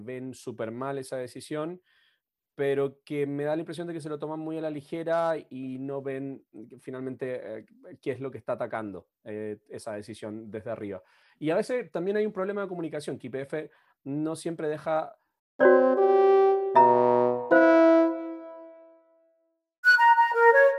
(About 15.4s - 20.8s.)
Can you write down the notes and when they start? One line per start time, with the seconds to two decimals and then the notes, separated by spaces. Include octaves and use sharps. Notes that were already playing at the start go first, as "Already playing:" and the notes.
15.60 C4 F#4 C#5 D5
15.97 G4
16.75 B2 E5 A#5
17.52 E4 C5 F5
19.84 F#6
19.98 A#5
20.17 A#5
20.33 A#4
20.53 C#5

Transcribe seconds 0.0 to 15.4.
ven súper mal esa decisión pero que me da la impresión de que se lo toman muy a la ligera y no ven finalmente eh, qué es lo que está atacando eh, esa decisión desde arriba. Y a veces también hay un problema de comunicación, que IPF no siempre deja,